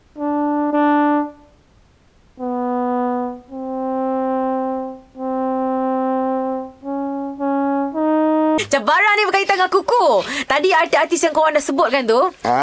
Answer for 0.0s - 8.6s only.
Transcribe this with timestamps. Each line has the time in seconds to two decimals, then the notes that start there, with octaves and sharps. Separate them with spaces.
0.18 D4
0.73 D4
2.40 B3
3.51 C4
5.18 C4
6.84 C#4
7.39 C#4
7.95 D#4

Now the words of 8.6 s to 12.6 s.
cebaran ni berkaitan dengan kuku. Tadi artis-artis yang korang dah sebutkan tu, Ah.